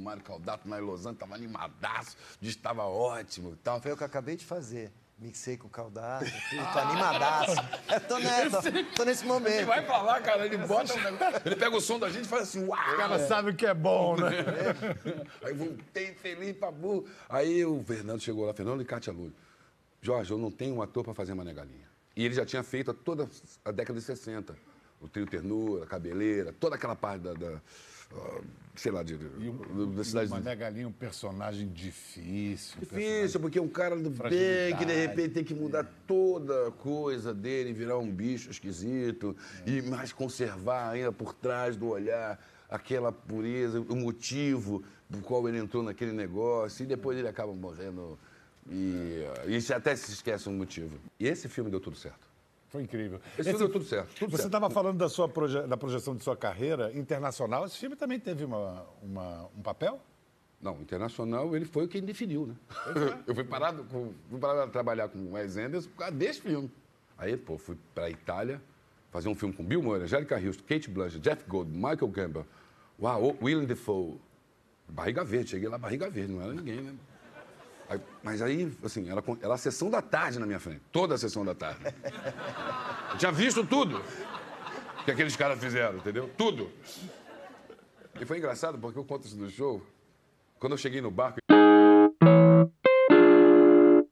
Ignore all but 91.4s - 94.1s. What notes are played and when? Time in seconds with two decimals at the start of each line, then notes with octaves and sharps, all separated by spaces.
91.50 D#4 G#4
92.22 E3 C#5
92.86 C5
93.10 D4 F4 G#4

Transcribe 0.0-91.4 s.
o Mário Caldato na Lausanne, tava animadaço, o disco tava ótimo e tal. Foi o que eu acabei de fazer. Mixei com o Caldato, tudo, tô animadaço. Eu tô nessa, tô nesse Ele momento. vai pra lá, cara, ele bota um negócio, ele pega o som da gente e faz assim, uau! O cara sabe o que é bom, né? Aí voltei feliz pra burro. Aí o Fernando chegou lá, Fernando e Cátia Lúcio. Jorge, eu não tenho um ator pra fazer Mané Galinha. E ele já tinha feito a toda a década de 60. O trio Ternura, a Cabeleira, toda aquela parte da, da, ah, sei lá, de, do- da cidade O de... Mané Galinha é um personagem difícil. um Difícil, porque é um cara do bem que de repente tem que mudar toda a coisa dele, virar um bicho esquisito e mais conservar ainda por trás do olhar aquela pureza, o motivo do qual ele entrou naquele negócio e depois ele acaba morrendo e, e se- até se esquece um motivo. E esse filme deu tudo certo. Foi incrível. Esse, filme deu tudo certo. Tudo Você estava falando da, sua proje- da projeção de sua carreira internacional. Esse filme também teve uma, uma- um papel? Não, internacional ele foi quem definiu, né? Eu fui parado, com, fui parado a trabalhar com o Wes Anderson por causa desse filme. Aí, pô, fui pra Itália fazer um filme com Bill Murray, Angélica Houston, Kate Blanchett, Jeff Goldblum, Michael Gambon, uau, Willem Dafoe. Barriga verde, cheguei lá, barriga verde, não era ninguém, né? Aí- mas aí, assim, era, con- era a sessão da tarde na minha frente. Toda a sessão da tarde. Eu tinha visto tudo que aqueles caras fizeram, entendeu? Tudo. E foi engraçado porque eu conto isso no show. Quando eu cheguei no barco